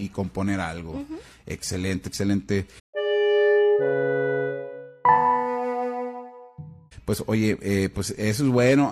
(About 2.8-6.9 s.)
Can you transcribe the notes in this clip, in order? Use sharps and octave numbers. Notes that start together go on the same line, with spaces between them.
G#4 D5
C#3 B4
B3 A5 B5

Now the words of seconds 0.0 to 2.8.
y componer algo. Excelente, excelente.